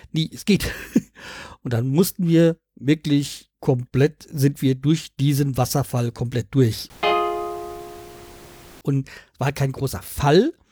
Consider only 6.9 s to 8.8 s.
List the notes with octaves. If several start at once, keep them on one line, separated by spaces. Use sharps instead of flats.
F4 G#4 D#5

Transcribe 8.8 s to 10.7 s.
Und war kein großer Fall,